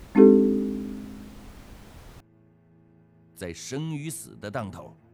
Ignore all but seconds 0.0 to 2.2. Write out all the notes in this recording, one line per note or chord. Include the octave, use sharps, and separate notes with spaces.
G#3 C4 D4 D#4 G4 A4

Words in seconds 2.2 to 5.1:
在生与死的当头，